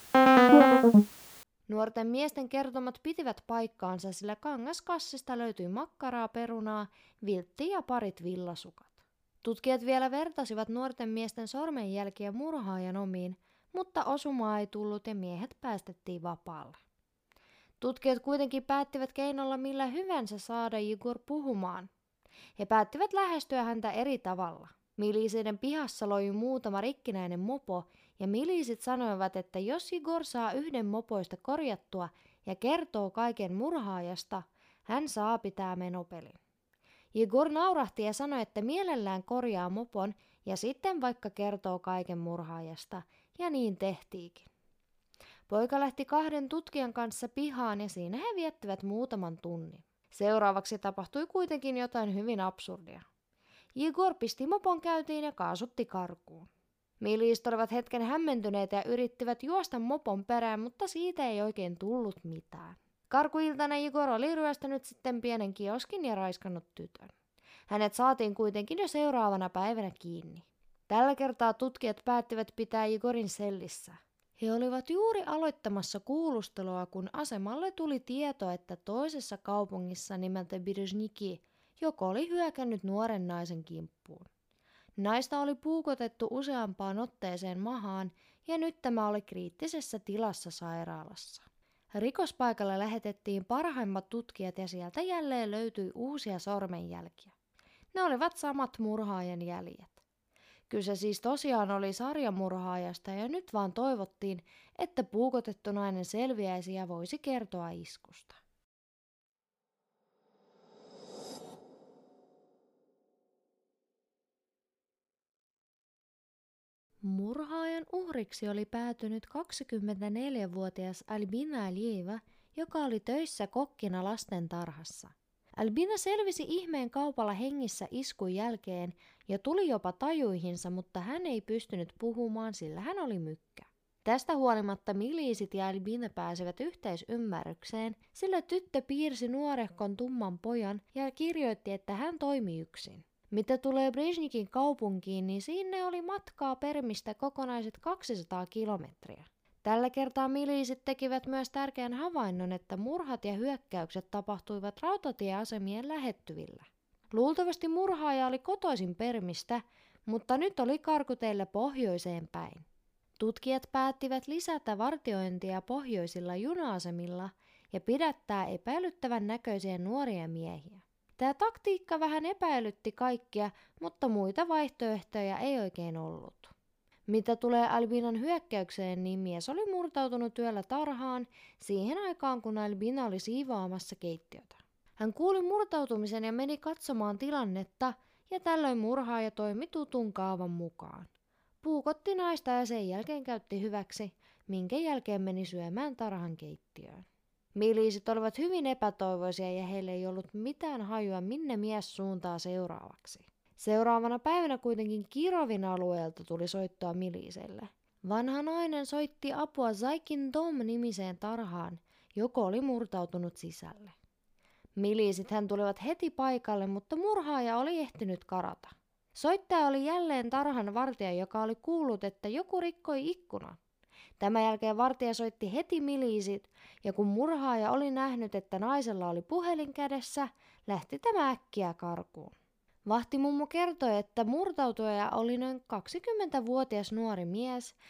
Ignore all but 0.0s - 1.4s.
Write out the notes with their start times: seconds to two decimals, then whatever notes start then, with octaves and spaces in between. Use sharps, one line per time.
0.14 C4
0.26 C4
0.37 B3
0.49 B3
0.52 D4
0.60 C4 C#4
0.71 B3
0.83 A#3
0.94 G#3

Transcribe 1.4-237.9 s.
Nuorten miesten kertomat pitivät paikkaansa, sillä kangaskassista löytyi makkaraa, perunaa, vilttiä ja parit villasukat. Tutkijat vielä vertasivat nuorten miesten sormenjälkiä murhaajan omiin, mutta osumaa ei tullut ja miehet päästettiin vapaalle. Tutkijat kuitenkin päättivät keinolla millä hyvänsä saada Igor puhumaan. He päättivät lähestyä häntä eri tavalla– Miliseiden pihassa loi muutama rikkinäinen mopo, ja milisit sanoivat, että jos Igor saa yhden mopoista korjattua ja kertoo kaiken murhaajasta, hän saa pitää menopelin. Igor naurahti ja sanoi, että mielellään korjaa mopon ja sitten vaikka kertoo kaiken murhaajasta, ja niin tehtiikin. Poika lähti kahden tutkijan kanssa pihaan ja siinä he viettivät muutaman tunnin. Seuraavaksi tapahtui kuitenkin jotain hyvin absurdia. Igor pisti mopon käytiin ja kaasutti karkuun. Milist olivat hetken hämmentyneitä ja yrittivät juosta mopon perään, mutta siitä ei oikein tullut mitään. Karkuiltana Igor oli ryöstänyt sitten pienen kioskin ja raiskannut tytön. Hänet saatiin kuitenkin jo seuraavana päivänä kiinni. Tällä kertaa tutkijat päättivät pitää Igorin sellissä. He olivat juuri aloittamassa kuulustelua, kun asemalle tuli tieto, että toisessa kaupungissa nimeltä Birzhniki joko oli hyökännyt nuoren naisen kimppuun. Naista oli puukotettu useampaan otteeseen mahaan ja nyt tämä oli kriittisessä tilassa sairaalassa. Rikospaikalle lähetettiin parhaimmat tutkijat ja sieltä jälleen löytyi uusia sormenjälkiä. Ne olivat samat murhaajan jäljet. Kyse siis tosiaan oli sarjamurhaajasta ja nyt vaan toivottiin, että puukotettu nainen selviäisi ja voisi kertoa iskusta. Murhaajan uhriksi oli päätynyt 24-vuotias Albina Alieva, joka oli töissä kokkina lasten tarhassa. Albina selvisi ihmeen kaupalla hengissä iskun jälkeen ja tuli jopa tajuihinsa, mutta hän ei pystynyt puhumaan, sillä hän oli mykkä. Tästä huolimatta miliisit ja Albina pääsivät yhteisymmärrykseen, sillä tyttö piirsi nuorehkon tumman pojan ja kirjoitti, että hän toimi yksin. Mitä tulee Brezhnikin kaupunkiin, niin sinne oli matkaa permistä kokonaiset 200 kilometriä. Tällä kertaa miliisit tekivät myös tärkeän havainnon, että murhat ja hyökkäykset tapahtuivat rautatieasemien lähettyvillä. Luultavasti murhaaja oli kotoisin permistä, mutta nyt oli karkuteille pohjoiseen päin. Tutkijat päättivät lisätä vartiointia pohjoisilla juna-asemilla ja pidättää epäilyttävän näköisiä nuoria miehiä. Tämä taktiikka vähän epäilytti kaikkia, mutta muita vaihtoehtoja ei oikein ollut. Mitä tulee Albinan hyökkäykseen, niin mies oli murtautunut yöllä tarhaan siihen aikaan, kun Albina oli siivoamassa keittiötä. Hän kuuli murtautumisen ja meni katsomaan tilannetta, ja tällöin murhaaja toimi tutun kaavan mukaan. Puukotti naista ja sen jälkeen käytti hyväksi, minkä jälkeen meni syömään tarhan keittiöön. Miliisit olivat hyvin epätoivoisia ja heille ei ollut mitään hajua, minne mies suuntaa seuraavaksi. Seuraavana päivänä kuitenkin Kirovin alueelta tuli soittoa miliiselle. Vanha nainen soitti apua Zaikin Dom-nimiseen tarhaan, joko oli murtautunut sisälle. Miliisit hän tulivat heti paikalle, mutta murhaaja oli ehtinyt karata. Soittaja oli jälleen tarhan vartija, joka oli kuullut, että joku rikkoi ikkunan. Tämän jälkeen vartija soitti heti miliisit, ja kun murhaaja oli nähnyt, että naisella oli puhelin kädessä, lähti tämä äkkiä karkuun. Vahtimummo kertoi, että murtautuja oli noin 20-vuotias nuori mies.